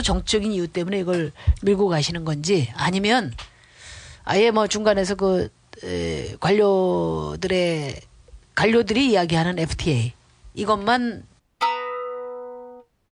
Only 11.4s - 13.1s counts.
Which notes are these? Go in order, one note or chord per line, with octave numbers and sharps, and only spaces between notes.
B3 B4 A#5 E6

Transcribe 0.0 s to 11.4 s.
정적인 이유 때문에 이걸 밀고 가시는 건지 아니면 아예 뭐 중간에서 그 에, 관료들의 관료들이 이야기하는 FTA 이것만